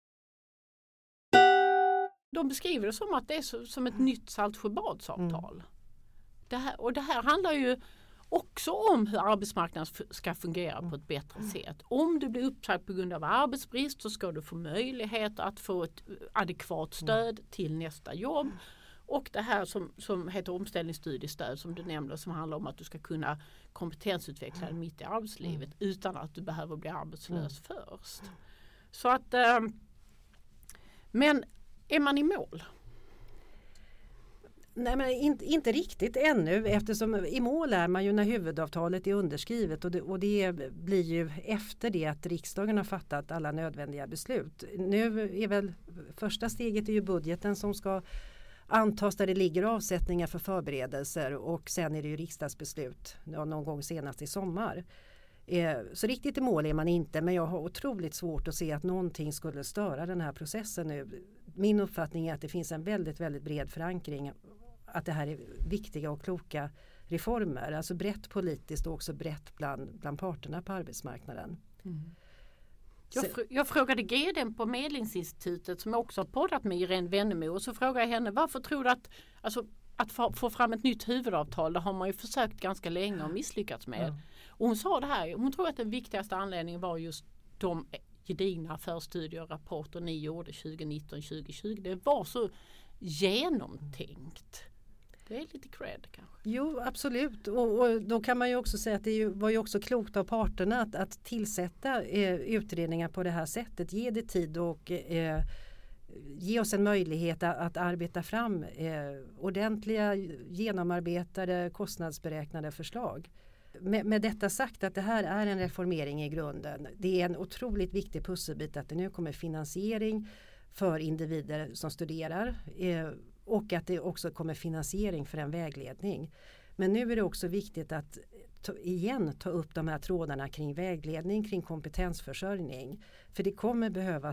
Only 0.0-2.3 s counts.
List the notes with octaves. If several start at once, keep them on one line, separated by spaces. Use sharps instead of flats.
G4 F#5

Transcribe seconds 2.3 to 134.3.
de beskriver det som att det är som ett nytt Saltsjöbadsavtal. Mm. Det här, och det här handlar ju också om hur arbetsmarknaden ska fungera på ett bättre mm. sätt. Om du blir uppsagd på grund av arbetsbrist så ska du få möjlighet att få ett adekvat mm. stöd till nästa jobb. Och det här som, som heter omställningsstudiestöd som du nämnde som handlar om att du ska kunna kompetensutveckla dig mitt i arbetslivet mm. utan att du behöver bli arbetslös först. Så att eh, Men är man i mål? Nej men inte, inte riktigt ännu eftersom i mål är man ju när huvudavtalet är underskrivet och det, och det blir ju efter det att riksdagen har fattat alla nödvändiga beslut. Nu är väl första steget är ju budgeten som ska antas där det ligger avsättningar för förberedelser och sen är det ju riksdagsbeslut någon gång senast i sommar. Eh, så riktigt i mål är man inte men jag har otroligt svårt att se att någonting skulle störa den här processen nu. Min uppfattning är att det finns en väldigt väldigt bred förankring att det här är viktiga och kloka reformer. Alltså brett politiskt och också brett bland, bland parterna på arbetsmarknaden. Mm. Jag, fr jag, frågade GD på Medlingsinstitutet som också har poddat med Irene Wennemo och så frågade jag henne varför tror du att, alltså, att få, få fram ett nytt huvudavtal det har man ju försökt ganska länge och misslyckats med. Mm. Och hon sa det här, hon tror att den viktigaste anledningen var just de gedigna förstudier och rapporter ni gjorde 2019-2020. Det var så genomtänkt. Det är lite cred kanske. Jo absolut och, och, då kan man ju också säga att det var ju också klokt av parterna att, att tillsätta eh, utredningar på det här sättet. Ge det tid och eh, ge oss en möjlighet att, att arbeta fram eh, ordentliga genomarbetade kostnadsberäknade förslag. Med, med, detta sagt att det här är en reformering i grunden. Det är en otroligt viktig pusselbit att det nu kommer finansiering för individer som studerar. Eh, och att det också kommer finansiering för en vägledning. Men nu är det också viktigt att ta, igen ta upp de här trådarna kring vägledning, kring kompetensförsörjning. För det kommer behöva